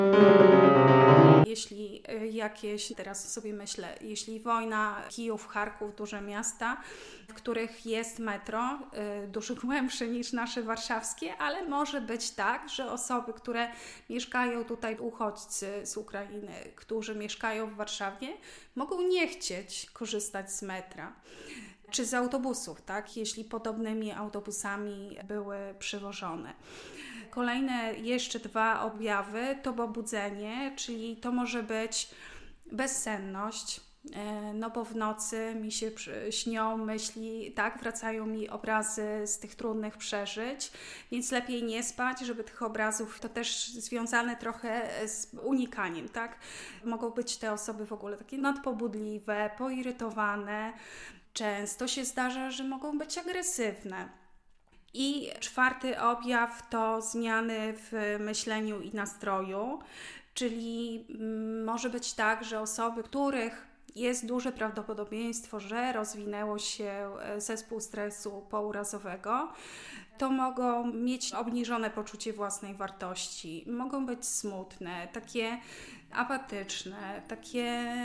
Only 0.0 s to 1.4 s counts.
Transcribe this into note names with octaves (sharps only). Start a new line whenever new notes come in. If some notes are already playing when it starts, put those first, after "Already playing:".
Already playing: G3
G#3
G3
F#3
F#3
C#3
C#3
C3
C3
C#3
D3
E3
D#3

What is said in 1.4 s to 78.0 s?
Jeśli y, jakieś, teraz sobie myślę, jeśli wojna, Kijów, Charków, duże miasta, w których jest metro, y, dużo głębsze niż nasze warszawskie, ale może być tak, że osoby, które mieszkają tutaj, uchodźcy z Ukrainy, którzy mieszkają w Warszawie, mogą nie chcieć korzystać z metra czy z autobusów, tak? Jeśli podobnymi autobusami były przywożone. Kolejne jeszcze dwa objawy to pobudzenie, czyli to może być bezsenność, e, no bo w nocy mi się śnią myśli, tak, wracają mi obrazy z tych trudnych przeżyć, więc lepiej nie spać, żeby tych obrazów, to też związane trochę z unikaniem, tak. Mogą być te osoby w ogóle takie nadpobudliwe, poirytowane. Często się zdarza, że mogą być agresywne. I czwarty objaw to zmiany w myśleniu i nastroju, czyli mm, może być tak, że osoby, których jest duże prawdopodobieństwo, że rozwinęło się e, zespół stresu pourazowego, to mogą mieć obniżone poczucie własnej wartości, mogą być smutne, takie apatyczne, takie